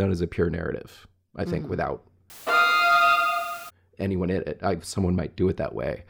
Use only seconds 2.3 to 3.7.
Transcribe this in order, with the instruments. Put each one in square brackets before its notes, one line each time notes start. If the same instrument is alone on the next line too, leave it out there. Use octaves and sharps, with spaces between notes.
[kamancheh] F5 D#6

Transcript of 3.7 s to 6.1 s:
anyone in it. I, someone might do it that way.